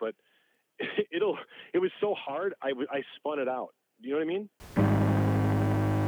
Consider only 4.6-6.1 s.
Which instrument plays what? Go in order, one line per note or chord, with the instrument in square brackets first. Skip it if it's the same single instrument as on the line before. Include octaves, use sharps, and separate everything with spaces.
[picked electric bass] G#1 C#2 G#2 G3